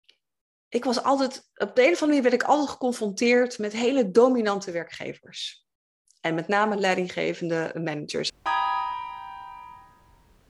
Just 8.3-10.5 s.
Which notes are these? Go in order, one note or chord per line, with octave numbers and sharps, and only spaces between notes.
G5 A#5 B5 D#6 G#6